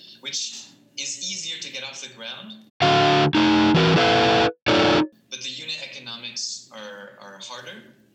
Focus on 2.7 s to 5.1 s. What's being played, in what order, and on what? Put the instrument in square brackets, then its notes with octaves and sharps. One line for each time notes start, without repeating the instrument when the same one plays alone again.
[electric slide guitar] D3 F#4 F5
A3 D#4
E3 F#4 A#4
E4 A4 B4 F5
D#4 F4 A4 C#5 D5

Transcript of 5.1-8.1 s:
but the unit economics are, are harder